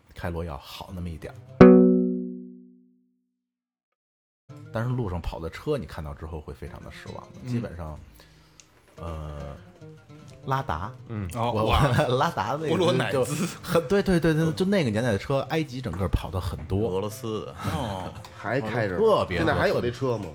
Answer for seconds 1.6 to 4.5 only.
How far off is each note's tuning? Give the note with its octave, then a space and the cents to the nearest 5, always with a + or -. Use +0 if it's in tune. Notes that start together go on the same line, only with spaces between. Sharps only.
F#3 +10 B3 +0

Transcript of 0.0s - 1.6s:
开罗要好那么一点儿，